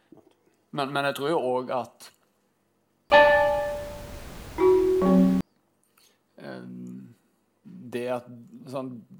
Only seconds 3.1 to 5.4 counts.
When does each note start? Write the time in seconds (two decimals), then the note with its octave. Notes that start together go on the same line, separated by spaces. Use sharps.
3.12 D5 G#5 A5
4.58 E4 F#4
5.02 F#3 C4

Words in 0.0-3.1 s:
Men, men jeg tror jo òg at